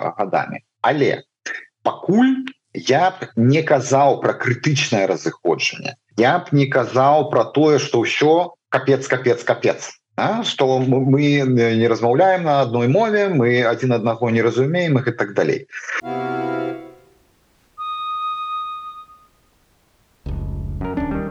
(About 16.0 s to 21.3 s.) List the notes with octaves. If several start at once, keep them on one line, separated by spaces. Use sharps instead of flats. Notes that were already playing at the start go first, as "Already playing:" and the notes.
C3 B3 E4 F#4 F5
D#6
F1 C#2
F#2 A#4
D1 D#2 C#4 D4
D#3 G3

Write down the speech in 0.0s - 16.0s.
гадамі. Але пакуль я б не казаў про крытычнае разыходжанне я б не казаў про тое что ўсё капец капец капец а, что мы не размаўляем на одной мове мы один аднаго не разумеем их и так далей